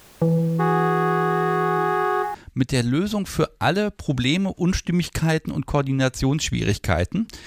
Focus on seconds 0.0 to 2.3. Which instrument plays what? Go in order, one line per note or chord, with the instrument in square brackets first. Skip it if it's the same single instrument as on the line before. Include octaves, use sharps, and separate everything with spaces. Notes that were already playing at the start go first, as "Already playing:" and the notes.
[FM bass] E3
[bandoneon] F#4 G#4